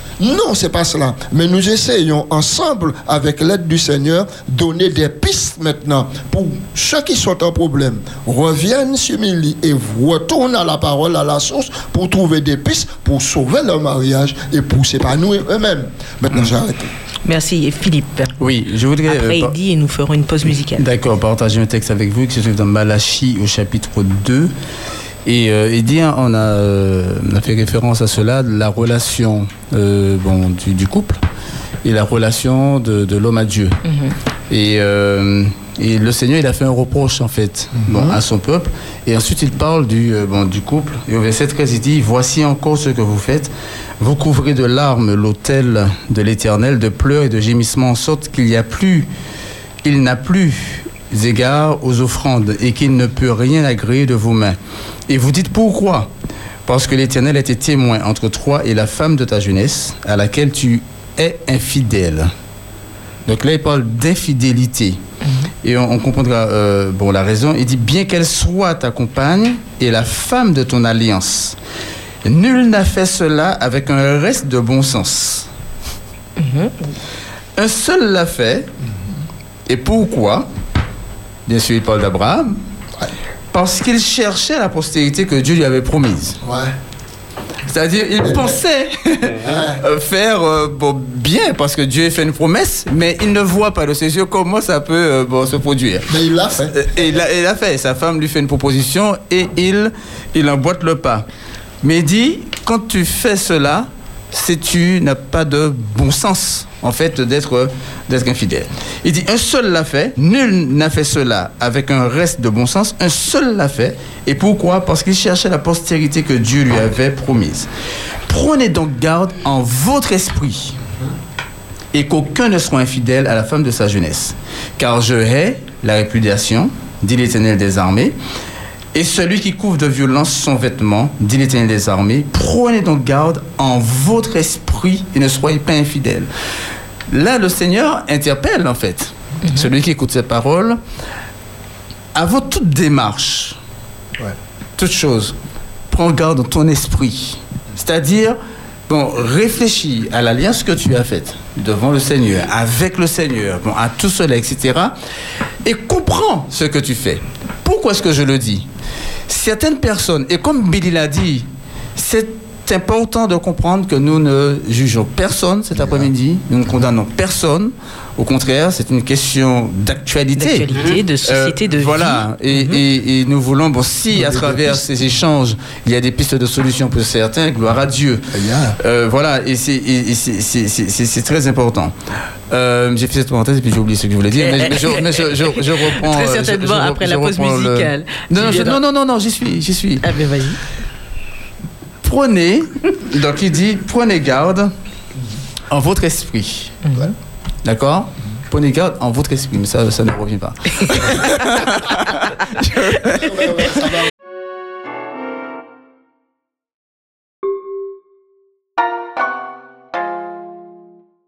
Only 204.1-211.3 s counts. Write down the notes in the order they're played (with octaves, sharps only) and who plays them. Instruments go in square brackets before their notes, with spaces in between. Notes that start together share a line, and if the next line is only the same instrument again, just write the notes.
[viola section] F#4 C#5
[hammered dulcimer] B2 D3 E3
[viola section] C4 A#4
[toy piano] G4
[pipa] F4 A#4 A#5
C3 B3 F#5 C#6
F3 G#3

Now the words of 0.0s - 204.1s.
Non, c'est pas cela. Mais nous essayons ensemble, avec l'aide du Seigneur, donner des pistes maintenant pour ceux qui sont en problème. Reviennent, s'humilient et retournent à la parole, à la source, pour trouver des pistes, pour sauver leur mariage et pour s'épanouir eux-mêmes. Maintenant, j'arrête. Merci. Et Philippe Oui, je voudrais. Après, euh, nous ferons une pause musicale. D'accord, partager un texte avec vous qui se trouve dans Malachie au chapitre 2. Et euh, hein, on a, euh, on a fait référence à cela, la relation euh, bon, du, du couple et la relation de, de l'homme à Dieu. Et, euh, et le Seigneur, il a fait un reproche, en fait, bon, à son peuple. Et ensuite, il parle du, euh, bon, du couple. Et au verset 13, il dit Voici encore ce que vous faites. Vous couvrez de larmes l'autel de l'Éternel, de pleurs et de gémissements, en sorte qu'il n'y a plus, il n'a plus égard aux offrandes et qu'il ne peut rien agréer de vos mains. Et vous dites pourquoi? Parce que l'Éternel était témoin entre toi et la femme de ta jeunesse, à laquelle tu es infidèle. Donc là, il parle d'infidélité. Et on, on comprendra euh, bon, la raison. Il dit, bien qu'elle soit ta compagne et la femme de ton alliance, nul n'a fait cela avec un reste de bon sens. Un seul l'a fait. Et pourquoi? Bien sûr, il parle d'Abraham. Parce qu'il cherchait la postérité que Dieu lui avait promise. Ouais. C'est-à-dire, il pensait faire euh, bon, bien parce que Dieu fait une promesse, mais il ne voit pas de ses yeux comment ça peut euh, bon, se produire. Mais il l'a fait. Euh, Et il l'a il l'a fait. Sa femme lui fait une proposition et il, il emboîte le pas. Mais il dit, quand tu fais cela, c'est tu n'as pas de bon sens, en fait, d'être d'être infidèle. Il dit, un seul l'a fait, nul n'a fait cela avec un reste de bon sens, un seul l'a fait. Et pourquoi? Parce qu'il cherchait la postérité que Dieu lui avait promise. Prenez donc garde en votre esprit et qu'aucun ne soit infidèle à la femme de sa jeunesse. Car je hais la répudiation, dit l'Éternel des armées, et celui qui couvre de violence son vêtement, dit l'Éternel des armées. Prenez donc garde en votre esprit et ne soyez pas infidèles. Là, le Seigneur interpelle, en fait, celui qui écoute ces paroles. Avant toute démarche, Ouais. toute chose, prends garde dans ton esprit. C'est-à-dire, bon, réfléchis à l'alliance que tu as faite devant le Seigneur, avec le Seigneur, bon, à tout cela, etc. Et ce que tu fais. Pourquoi est-ce que je le dis? Certaines personnes, et comme Billy l'a dit, c'est important de comprendre que nous ne jugeons personne cet après-midi, nous ne condamnons personne. Au contraire, c'est une question d'actualité. D'actualité, de société, de Voilà, vie. et, Mhm. et- et nous voulons, bon, si à travers ces échanges, il y a des pistes de solutions pour certains, gloire à Dieu. A. Euh, voilà, et c'est- très important. Euh, j'ai fait cette parenthèse et puis j'ai oublié ce que je voulais dire, mais, mais je, mais je- je- je reprends. Très euh, certainement je après la pause le- musicale. Non, non, non, non, non, j'y suis, j'y suis. Ah ben vas-y. Prenez, donc il dit, prenez garde en votre esprit. Mhm. D'accord? Prenez garde en votre esprit, mais ça, ça ne revient pas.